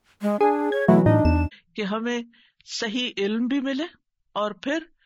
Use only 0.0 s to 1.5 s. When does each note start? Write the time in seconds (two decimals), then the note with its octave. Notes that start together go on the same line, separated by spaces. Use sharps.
0.22 G#3
0.41 D4 G#4
0.72 C#5 G#6
0.88 B2 E3 F#3 A3 E4
1.06 A2 D4 D#4
1.25 E2 E7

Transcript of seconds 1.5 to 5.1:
کہ ہمیں صحیح علم بھی ملے اور پھر